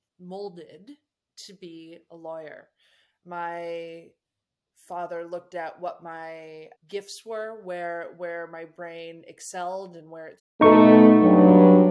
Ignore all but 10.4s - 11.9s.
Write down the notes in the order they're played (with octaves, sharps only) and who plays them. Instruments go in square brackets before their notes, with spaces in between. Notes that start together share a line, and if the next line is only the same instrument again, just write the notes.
[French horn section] B2 A3 [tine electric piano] D#4 C#6
[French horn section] G2 F#3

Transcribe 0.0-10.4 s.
molded to be a lawyer. My father looked at what my gifts were where where my brain excelled and where it